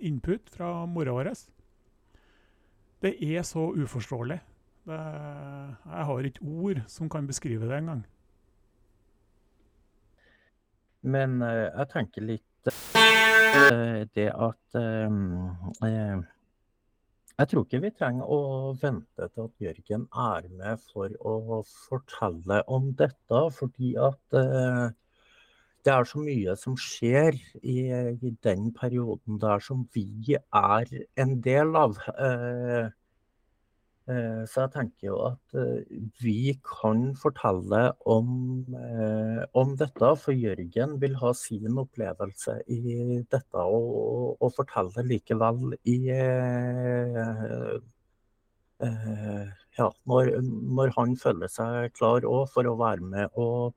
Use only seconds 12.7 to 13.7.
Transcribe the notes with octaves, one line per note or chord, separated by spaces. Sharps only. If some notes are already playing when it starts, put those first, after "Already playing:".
A3
C#3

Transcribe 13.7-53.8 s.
uh, det at uh, Jeg tror ikke vi trenger å vente til at Jørgen er med for å fortelle om dette, fordi at det er så mye som skjer i, i den perioden der som vi er en del av. Eh, Eh, så jeg tenker jo at eh, vi kan fortelle om, eh, om dette, for Jørgen vil ha sin opplevelse i dette og, og fortelle likevel i ja, når, når, han føler seg klar for å være med og